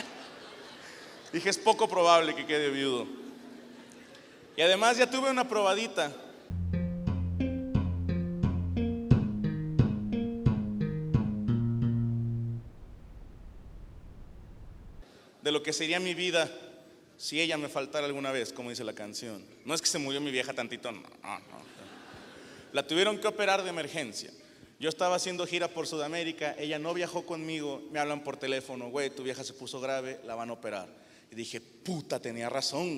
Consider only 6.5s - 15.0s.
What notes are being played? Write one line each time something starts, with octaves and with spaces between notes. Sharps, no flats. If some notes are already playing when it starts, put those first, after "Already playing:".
Already playing: F2
F3
F2
C4
F2
F3
F2
A#3
G#2
D#3
G#2
A#3
G#2
D#3
G#2
A#2
A#2